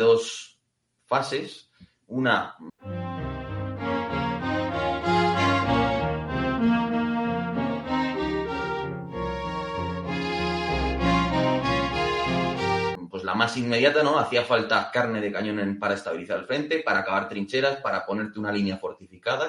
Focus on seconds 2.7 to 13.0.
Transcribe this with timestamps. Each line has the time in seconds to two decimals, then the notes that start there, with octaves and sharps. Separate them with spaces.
2.84 G2 F3 C4
3.16 C#2 C3 D#3
3.47 G2 D#3
3.79 F2 C#3 F3 A#3 C#4
4.10 D#2 C#3 F3 A#3 C#4
4.41 G2 F3 C4 D#4
4.72 D#2 D#3 C#4 F4
5.04 G2 F3 F4 G#4
5.35 G2 D#3 C#4 F4
5.66 C2 A#2 F3 A#3 C#4
5.98 D#2 D#3 A#3
6.29 C#2 C3 F3 C4
6.61 F2 D#3 A#3
6.92 F2 D#3 A#3
7.23 F2 C#3 F3
7.54 F2 C3 D#3 A#3 C#4
7.86 D#2 D#3 C4 D#4
8.17 C#2 C#3 F3 D#4 G4
8.49 D#2 C#3 F3 G4 A#4
8.80 F2 C#3 F3
9.12 C2 A#2 F3 A#4 C#5
9.43 F2 D#3
9.74 F2 C#3 F3
10.05 D#2 C#3 F3 F4 G#4
10.37 D#2 C#3 F3
10.68 C2 C3 D#3
10.99 C2 A#2 F3 C#4 F4
11.31 C2 C3 F3 C4 D#4
11.62 C2 A#2 F3 C#4 F4
11.93 D#2 D#3 F4 G#4
12.25 C#2 C3 F3
12.56 G2 F3 G4 A#4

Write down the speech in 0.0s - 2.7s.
dos fases. Una,